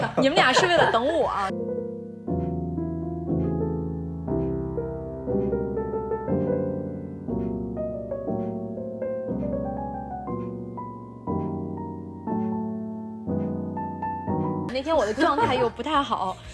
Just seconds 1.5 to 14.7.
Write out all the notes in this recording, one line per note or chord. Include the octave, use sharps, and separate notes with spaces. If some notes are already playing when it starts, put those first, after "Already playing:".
Already playing: G#2 F3 A#3 B4 C5
A#4
B4
A#4
E2 C#3 F#3 B3 F4
E4
F4
E2 C#3 E3 A3 C4 F#4
G#4
A4
C2 C3 E3
A#4
C#2 B2 G3 B4
A#4
A4
A4
A4
F#2 D3 G3 A#3 C5
B4
C5
C2 A#2 F#3 A#3
D#5
D5
C#5
A2 F#3 A#3
C5
C5
C#2 B2 F#3 B3 B4
D5
C#5
G5
G#5
G5
F#5
A#2 F#3 B3 C6
B5
F#2 D#3 G3 A#3 B5
A#5
A2 F#3 A3 A5
A5
F#2 D#3 G#3 B3
A5
A5
G2 D#3 F#3 B3 A#5
B5